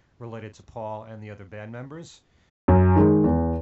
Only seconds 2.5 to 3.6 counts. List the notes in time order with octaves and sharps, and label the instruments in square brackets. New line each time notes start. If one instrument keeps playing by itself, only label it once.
[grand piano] F#2
D#3 G#3
E2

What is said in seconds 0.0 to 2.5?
related to Paul and the other band members.